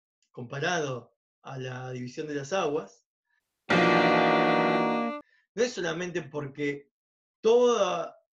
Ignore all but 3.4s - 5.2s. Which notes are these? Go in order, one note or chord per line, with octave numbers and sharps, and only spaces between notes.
B1 E3 F3 A#3 D4 D#4 F#4